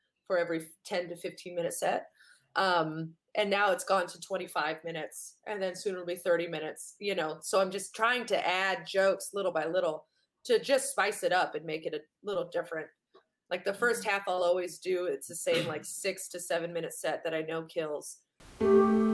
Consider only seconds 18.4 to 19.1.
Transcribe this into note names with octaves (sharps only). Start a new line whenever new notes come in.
A3 G4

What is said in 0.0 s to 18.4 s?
for every 10 to 15 minute set. Um, and now it's gone to 25 minutes and then soon it'll be 30 minutes, you know. So I'm just trying to add jokes little by little to just spice it up and make it a little different. Like the first half, I'll always do it's the same like six to seven minute set that I know kills,